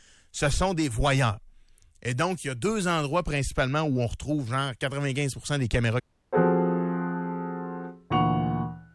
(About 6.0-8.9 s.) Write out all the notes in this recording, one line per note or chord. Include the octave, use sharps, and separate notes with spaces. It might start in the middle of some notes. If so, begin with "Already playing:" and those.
F3 C4 F#4 G#4 A4 C5
D2 A#2 E3 F#5 C#6 F7